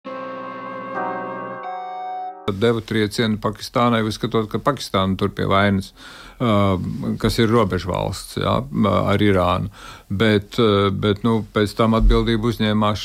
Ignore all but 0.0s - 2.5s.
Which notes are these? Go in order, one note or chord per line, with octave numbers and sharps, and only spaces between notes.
B1 C4 C5 C#5
F#3 D#4 G4
F#5